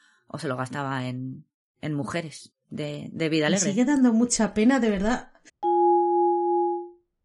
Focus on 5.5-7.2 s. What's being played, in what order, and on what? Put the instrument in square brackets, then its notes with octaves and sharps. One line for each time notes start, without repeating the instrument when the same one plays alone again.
[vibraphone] F4 G#5